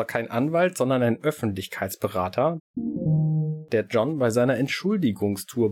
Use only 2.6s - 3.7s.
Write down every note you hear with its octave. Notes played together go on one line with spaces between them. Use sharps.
A#3
D4
F3
D#3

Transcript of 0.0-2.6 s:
kein Anwalt, sondern ein Öffentlichkeitsberater,